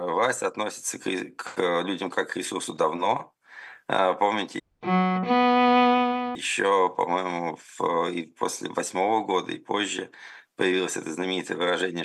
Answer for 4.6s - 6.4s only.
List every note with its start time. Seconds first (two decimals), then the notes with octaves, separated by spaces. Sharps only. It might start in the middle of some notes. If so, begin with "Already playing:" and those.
4.84 F#3
5.26 B3